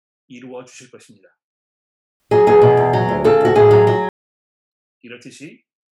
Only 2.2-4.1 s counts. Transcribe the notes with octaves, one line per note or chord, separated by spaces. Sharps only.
F#3 G#4
E2 G#4
B2
E2
F#3
D2
C#3 A4
D2 F#4
A2 G#4
F#3
F#3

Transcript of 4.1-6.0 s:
이렇듯이